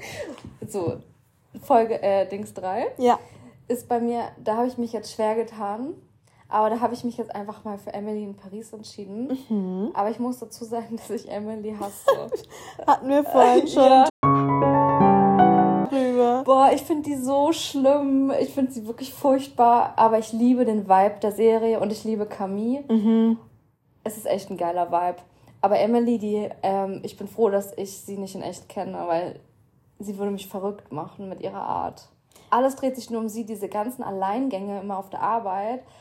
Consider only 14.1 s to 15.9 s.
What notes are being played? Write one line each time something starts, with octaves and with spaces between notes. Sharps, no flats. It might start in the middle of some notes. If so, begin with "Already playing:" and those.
C#3 C#6
B5
C#4
A5
A5
G3 G5
G5
E3 F#5
F#5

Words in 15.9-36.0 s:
drüber. Boah, ich finde die so schlimm. Ich finde sie wirklich furchtbar. Aber ich liebe den Vibe der Serie und ich liebe Camille. Mhm. Es ist echt ein geiler Vibe. Aber Emily, die, ähm, ich bin froh, dass ich sie nicht in echt kenne, weil sie würde mich verrückt machen mit ihrer Art. Alles dreht sich nur um sie, diese ganzen Alleingänge immer auf der Arbeit